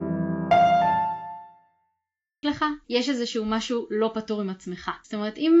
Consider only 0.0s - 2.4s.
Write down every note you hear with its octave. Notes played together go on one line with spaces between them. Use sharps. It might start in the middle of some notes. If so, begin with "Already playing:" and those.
Already playing: F2 E3 G3
F5
A5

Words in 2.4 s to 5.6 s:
לך, יש איזשהו משהו לא פתור עם עצמך. זאת אומרת, אם